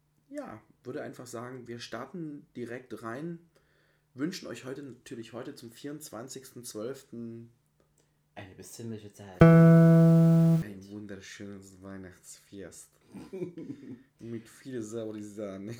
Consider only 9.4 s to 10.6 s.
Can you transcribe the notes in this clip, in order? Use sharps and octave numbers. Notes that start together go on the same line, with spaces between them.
E3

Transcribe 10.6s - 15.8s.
ein wunderschönes Weihnachtsfest. Mit viel Saurisane.